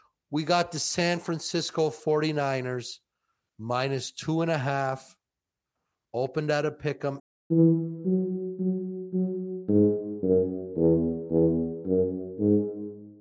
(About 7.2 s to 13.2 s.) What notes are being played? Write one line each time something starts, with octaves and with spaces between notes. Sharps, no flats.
E3
F#3
F#3
F#3
G#2
F#2
E2
E2
F#2
G#2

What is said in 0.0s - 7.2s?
We got the San Francisco 49ers minus two and a half. Opened at a pick 'em.